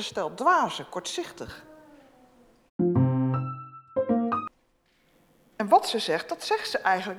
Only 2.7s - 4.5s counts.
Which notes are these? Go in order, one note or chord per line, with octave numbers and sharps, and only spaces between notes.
F3
C3
E6
C5
A#3
D#6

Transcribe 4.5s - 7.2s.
En wat ze zegt, dat zegt ze eigenlijk